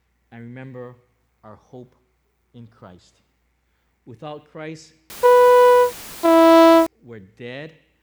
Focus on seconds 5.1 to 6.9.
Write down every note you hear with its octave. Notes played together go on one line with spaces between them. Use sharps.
B4
E4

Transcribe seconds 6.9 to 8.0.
we're dead.